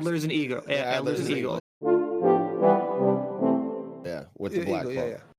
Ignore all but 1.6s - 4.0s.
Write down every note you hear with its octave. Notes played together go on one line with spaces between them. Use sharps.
D3 A3 D4 F4
A2 F3 B3 D4 G4
E3 G3 B3
C3 G3 D4
C3 E3 A3 C4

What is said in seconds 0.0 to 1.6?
Adler's an eagle. yeah, Adler's an eagle.